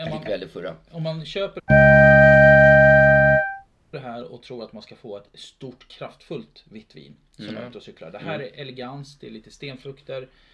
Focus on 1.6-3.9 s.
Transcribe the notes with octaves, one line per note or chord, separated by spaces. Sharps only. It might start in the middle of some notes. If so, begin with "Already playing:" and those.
C#2 D#5 G5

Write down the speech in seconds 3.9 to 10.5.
det här och tror att man ska få ett stort kraftfullt vitt vin som Mm. är ute och cyklar. Det här Mm. är elegans, det är lite stenfrukter,